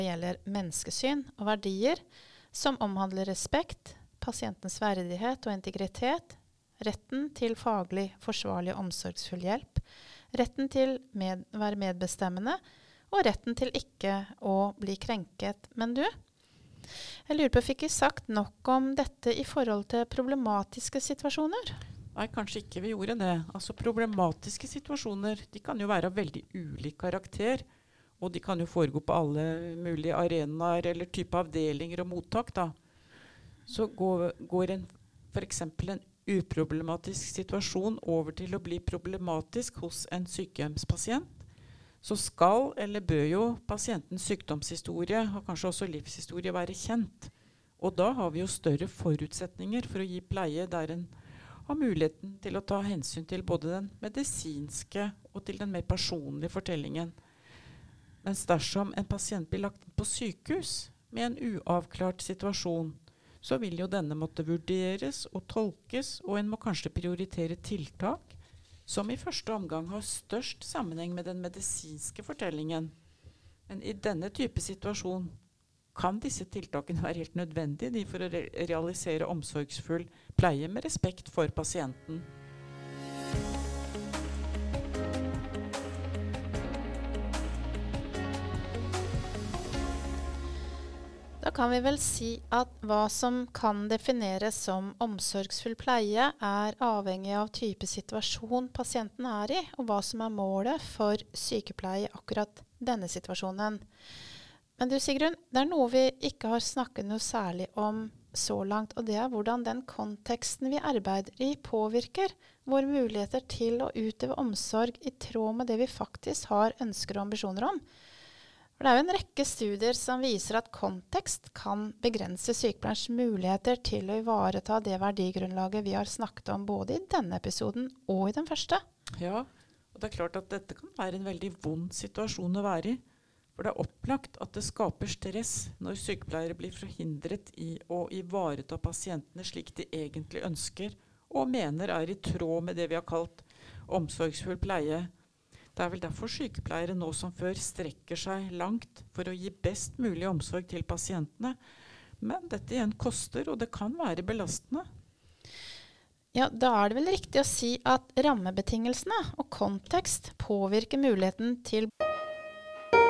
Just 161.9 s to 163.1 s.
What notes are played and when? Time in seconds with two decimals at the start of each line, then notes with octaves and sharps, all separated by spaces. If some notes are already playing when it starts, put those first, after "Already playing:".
162.00 D#5
162.93 A#4